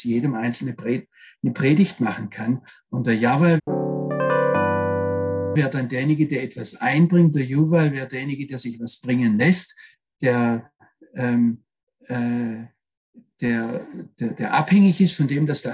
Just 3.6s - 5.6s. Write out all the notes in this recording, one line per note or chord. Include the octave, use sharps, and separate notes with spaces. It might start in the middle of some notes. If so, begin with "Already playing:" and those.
D3 F#3 C4
D5
C5
B4 D5
G2 E3 B3 D4 B4 D5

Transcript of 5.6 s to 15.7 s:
wäre dann derjenige, der etwas einbringt. Der Juval wäre derjenige, der sich was bringen lässt, der, ähm, äh, der, der, der abhängig ist von dem, dass der